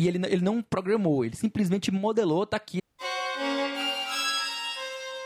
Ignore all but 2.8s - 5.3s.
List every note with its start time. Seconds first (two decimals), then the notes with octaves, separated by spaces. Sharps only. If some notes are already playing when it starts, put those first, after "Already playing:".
3.00 F#4 C5
3.36 A#3 C#4
3.75 G5 F6
4.08 E6 G#6
4.39 A#5
4.77 C5